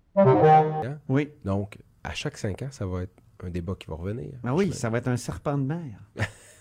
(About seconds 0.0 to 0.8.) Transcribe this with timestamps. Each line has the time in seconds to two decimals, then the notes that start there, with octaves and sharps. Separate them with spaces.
0.17 G3
0.25 C3
0.33 G#2
0.41 D#3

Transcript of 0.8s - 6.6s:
ans. oui. Donc, à chaque cinq ans, ça va être un débat qui va revenir. Ben oui, ça va être un serpent de mer.